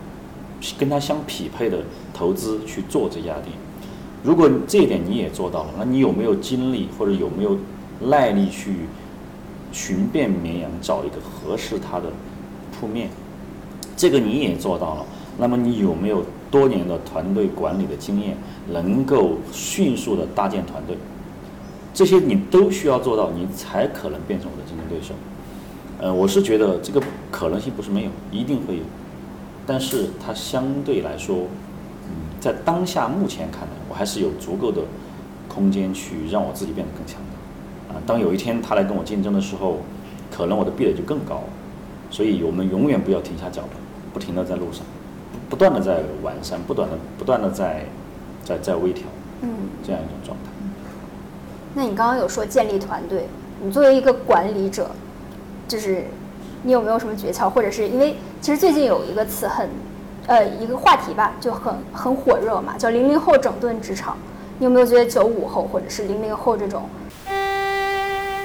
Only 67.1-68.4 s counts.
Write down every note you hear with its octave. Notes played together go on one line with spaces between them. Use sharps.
G4